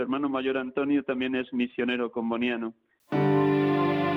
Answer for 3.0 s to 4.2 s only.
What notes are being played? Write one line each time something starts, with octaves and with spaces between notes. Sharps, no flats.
G2 D3 F3 G3 D4 F4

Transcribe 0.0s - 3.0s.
hermano mayor Antonio, también es misionero comboniano.